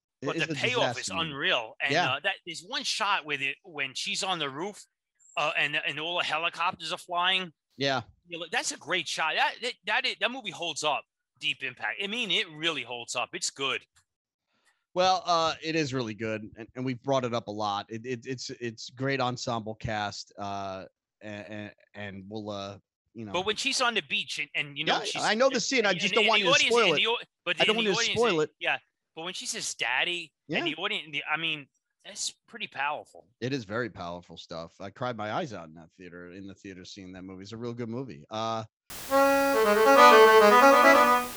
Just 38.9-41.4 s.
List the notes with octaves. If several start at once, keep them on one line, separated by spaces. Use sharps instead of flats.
C#4
A3
G#3
A3
C#4
B3 D4
A3
A3
G#3
B3
C#4
B3 D4
C#4 E4
B3 D4
B3